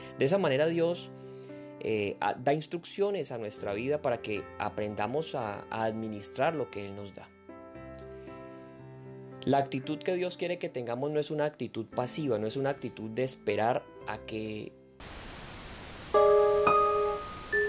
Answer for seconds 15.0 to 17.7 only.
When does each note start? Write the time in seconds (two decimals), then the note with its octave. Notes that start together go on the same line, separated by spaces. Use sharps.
16.14 G#4 D5 D#5 D6
16.67 D#6
17.53 G#4 A6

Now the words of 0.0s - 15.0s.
De esa manera Dios eh, da instrucciones a nuestra vida para que aprendamos a, a administrar lo que Él nos da. La actitud que Dios quiere que tengamos no es una actitud pasiva, no es una actitud de esperar a que